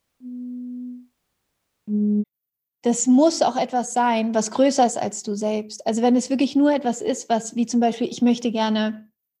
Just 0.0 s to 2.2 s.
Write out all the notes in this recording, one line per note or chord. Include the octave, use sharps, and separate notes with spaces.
B3
G#3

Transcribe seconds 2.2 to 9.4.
das muss auch etwas sein, was größer ist als du selbst. Also wenn es wirklich nur etwas ist, was wie zum Beispiel, ich möchte gerne